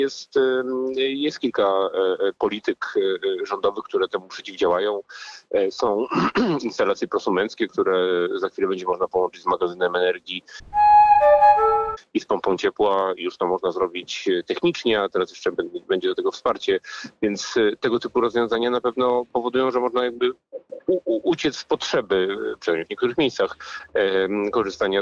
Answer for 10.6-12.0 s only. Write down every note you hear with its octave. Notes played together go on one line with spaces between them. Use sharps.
G#5
D5
G#5
A4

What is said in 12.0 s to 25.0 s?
i z pompą ciepła. Już to można zrobić technicznie, a teraz jeszcze będzie do tego wsparcie. Więc tego typu rozwiązania na pewno powodują, że można jakby uciec z potrzeby przynajmniej w niektórych miejscach, korzystania